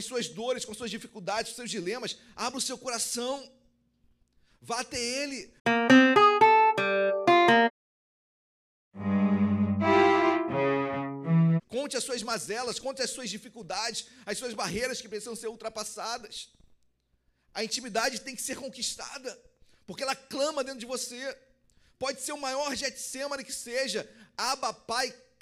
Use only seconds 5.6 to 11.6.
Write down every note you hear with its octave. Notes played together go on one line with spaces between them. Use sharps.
A#3
C4
G#4
A4
G3
F4
A#3
G2 G#3
E4 F4 G4
C#3
E3